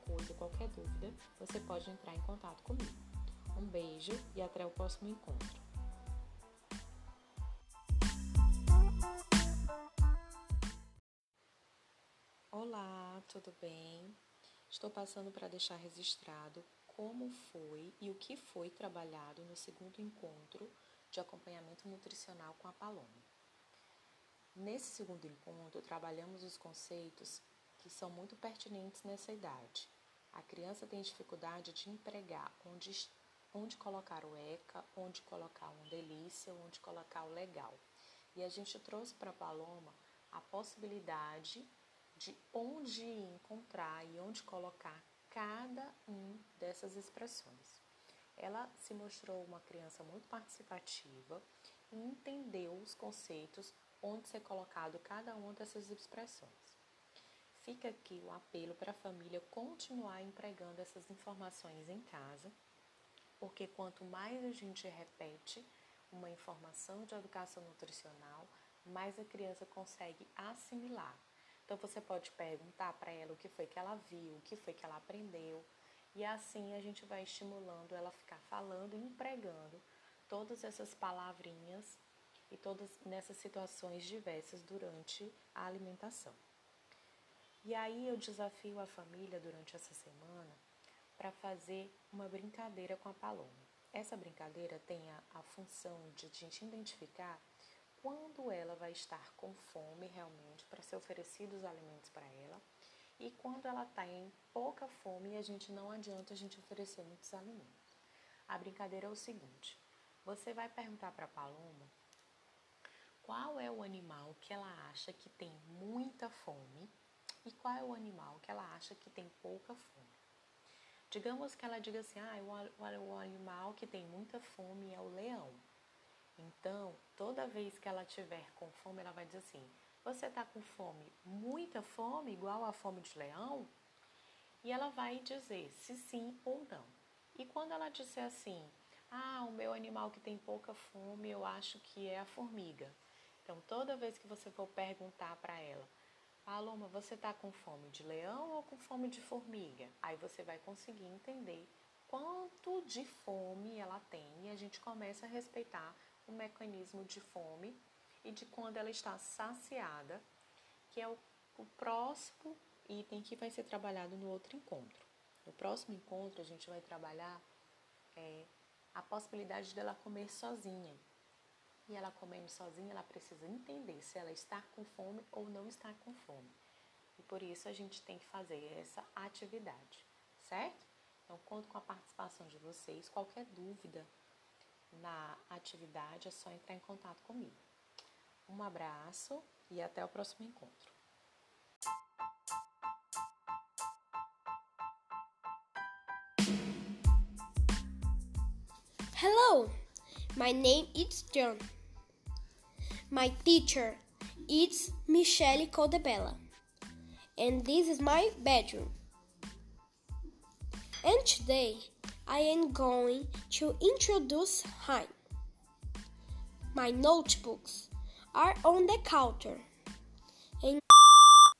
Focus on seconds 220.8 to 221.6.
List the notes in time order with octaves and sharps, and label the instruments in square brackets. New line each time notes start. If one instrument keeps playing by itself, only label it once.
[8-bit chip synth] D6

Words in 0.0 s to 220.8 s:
coisa, qualquer dúvida, você pode entrar em contato comigo. Um beijo e até o próximo encontro. Olá, tudo bem? Estou passando para deixar registrado como foi e o que foi trabalhado no segundo encontro de acompanhamento nutricional com a Paloma. Nesse segundo encontro, trabalhamos os conceitos que são muito pertinentes nessa idade. A criança tem dificuldade de empregar onde, onde colocar o ECA, onde colocar um delícia, onde colocar o legal. E a gente trouxe para a Paloma a possibilidade de onde encontrar e onde colocar cada um dessas expressões. Ela se mostrou uma criança muito participativa e entendeu os conceitos onde ser colocado cada uma dessas expressões. Fica aqui o apelo para a família continuar empregando essas informações em casa, porque quanto mais a gente repete uma informação de educação nutricional, mais a criança consegue assimilar então você pode perguntar para ela o que foi que ela viu, o que foi que ela aprendeu, e assim a gente vai estimulando ela a ficar falando e empregando todas essas palavrinhas e todas nessas situações diversas durante a alimentação. E aí eu desafio a família durante essa semana para fazer uma brincadeira com a Paloma. Essa brincadeira tem a, a função de a gente identificar quando ela vai estar com fome realmente para ser oferecidos os alimentos para ela e quando ela está em pouca fome e a gente não adianta a gente oferecer muitos alimentos. A brincadeira é o seguinte: você vai perguntar para a Paloma qual é o animal que ela acha que tem muita fome e qual é o animal que ela acha que tem pouca fome. Digamos que ela diga assim: ah, o, animal que tem muita fome é o leão. Então, toda vez que ela tiver com fome, ela vai dizer assim: Você está com fome, muita fome, igual a fome de leão? E ela vai dizer se sim ou não. E quando ela disser assim: Ah, o meu animal que tem pouca fome, eu acho que é a formiga. Então, toda vez que você for perguntar para ela: Paloma, você está com fome de leão ou com fome de formiga? Aí você vai conseguir entender quanto de fome ela tem e a gente começa a respeitar o mecanismo de fome e de quando ela está saciada, que é o, o próximo item que vai ser trabalhado no outro encontro. No próximo encontro, a gente vai trabalhar é, a possibilidade dela comer sozinha. E ela comendo sozinha, ela precisa entender se ela está com fome ou não está com fome. E por isso a gente tem que fazer essa atividade, certo? Então, conto com a participação de vocês. Qualquer dúvida, na atividade, é só entrar em contato comigo. Um abraço e até o próximo encontro. Hello, my name is John. My teacher is Michelle Codebella, and this is my bedroom. And today I am going to introduce him. My notebooks are on the counter, and